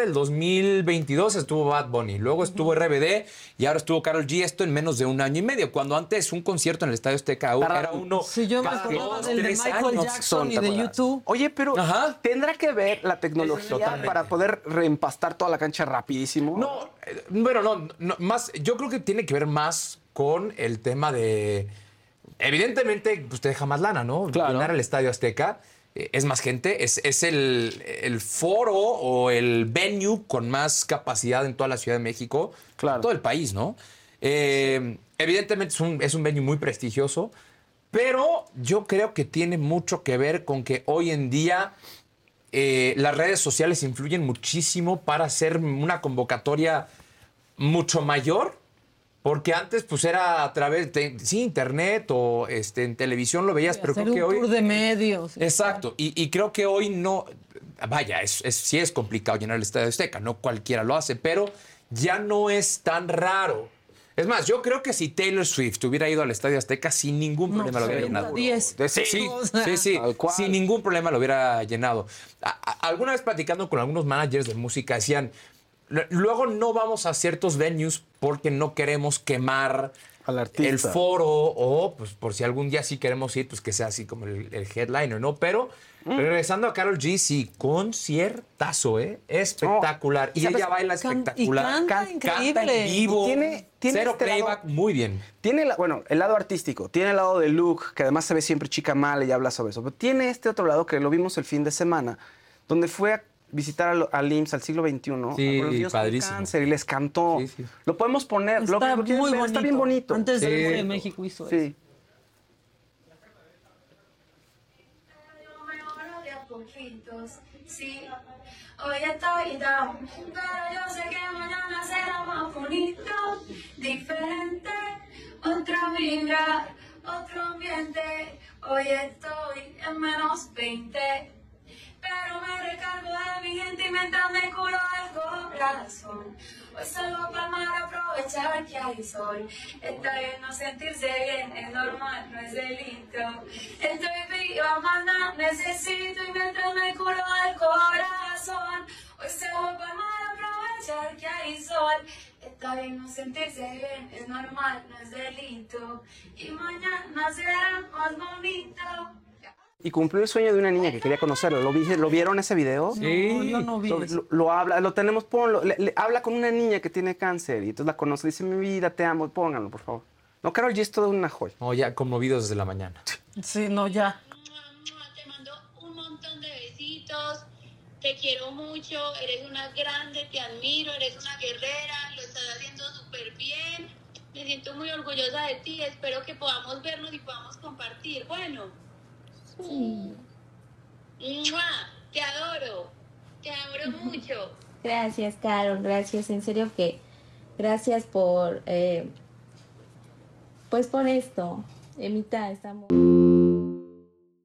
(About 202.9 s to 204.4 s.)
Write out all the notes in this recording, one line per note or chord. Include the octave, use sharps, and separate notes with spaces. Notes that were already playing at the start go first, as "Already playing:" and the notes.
Already playing: F2